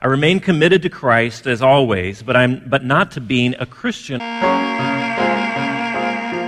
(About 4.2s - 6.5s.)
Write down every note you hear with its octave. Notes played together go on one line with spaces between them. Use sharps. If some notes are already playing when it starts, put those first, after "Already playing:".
Already playing: A#3
F#3 C#4 G#4 C#5
C#3
G#3 C4 F4 G#4
C#3
G#3 C4 F4 G#4
F3 A#3